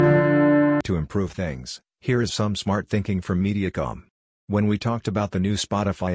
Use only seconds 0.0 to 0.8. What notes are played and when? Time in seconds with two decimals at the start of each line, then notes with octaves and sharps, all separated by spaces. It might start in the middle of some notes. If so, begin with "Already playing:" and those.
Already playing: D3 F3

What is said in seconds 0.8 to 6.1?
to improve things. Here is some smart thinking from Mediacom. When we talked about the new Spotify